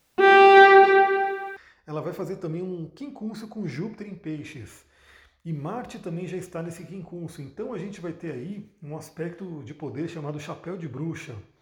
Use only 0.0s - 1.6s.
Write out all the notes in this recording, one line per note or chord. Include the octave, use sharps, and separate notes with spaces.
G4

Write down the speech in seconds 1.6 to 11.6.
ela vai fazer também um quincúncio com Júpiter em Peixes. E Marte também já está nesse quincúncio. Então a gente vai ter aí um aspecto de poder chamado chapéu de bruxa,